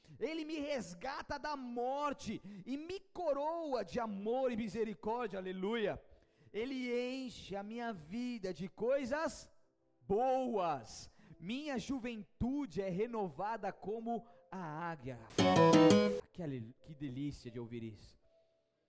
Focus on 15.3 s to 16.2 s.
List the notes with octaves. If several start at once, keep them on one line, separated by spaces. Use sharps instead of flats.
F#2 F#3 F#4
E3 E4
D#3 E3 D#4
G#3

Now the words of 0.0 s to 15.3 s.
Ele me resgata da morte e me coroa de amor e misericórdia, aleluia. Ele enche a minha vida de coisas boas. Minha juventude é renovada como a águia.